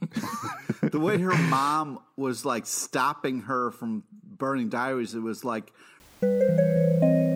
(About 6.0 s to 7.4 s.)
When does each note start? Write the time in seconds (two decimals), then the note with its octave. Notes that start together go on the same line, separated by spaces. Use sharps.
6.22 G3 B4
6.41 C5
6.49 E3
6.58 C#5
6.76 E3
7.02 C4 D#5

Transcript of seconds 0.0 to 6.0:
the way her mom was like stopping her from burning diaries, it was like